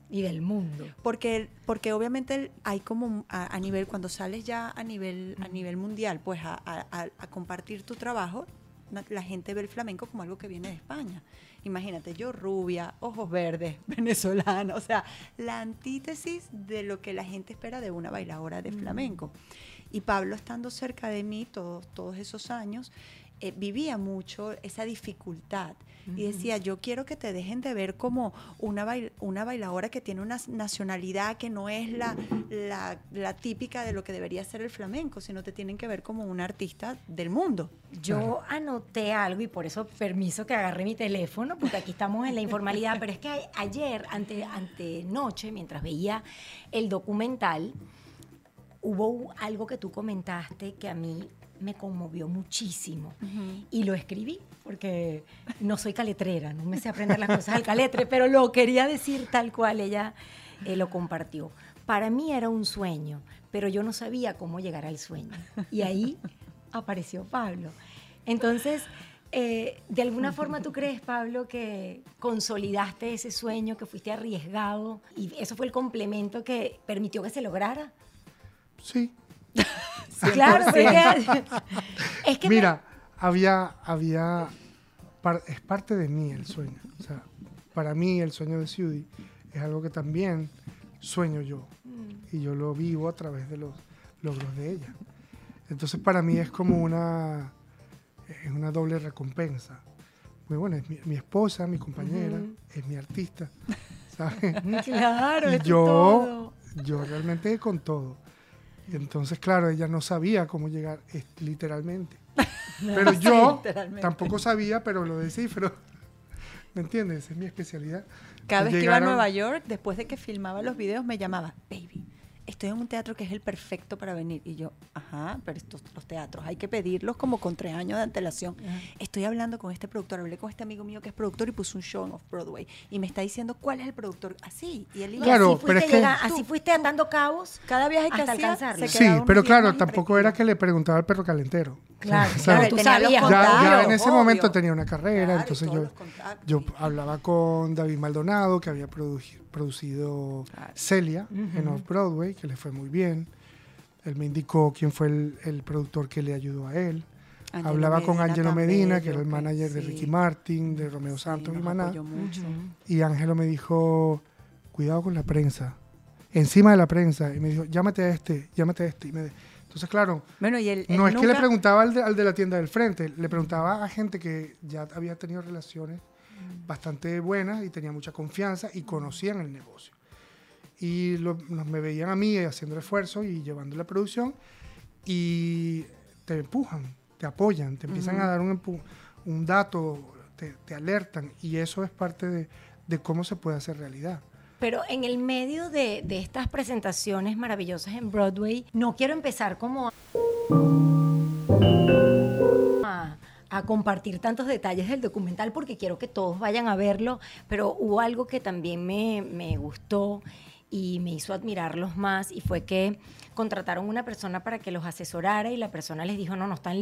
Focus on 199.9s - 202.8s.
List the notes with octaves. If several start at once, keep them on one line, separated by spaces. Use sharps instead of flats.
A#4
D#3 C#4 A#4 D6
G#2 G3 G4 D5
B1 E2 F4 F7 F#7
B1 G3 C5 F#6 E7
C4 G4 A#4 B4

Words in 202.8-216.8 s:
a, a compartir tantos detalles del documental porque quiero que todos vayan a verlo, pero hubo algo que también me, me gustó y me hizo admirarlos más y fue que contrataron una persona para que los asesorara y la persona les dijo, no, no están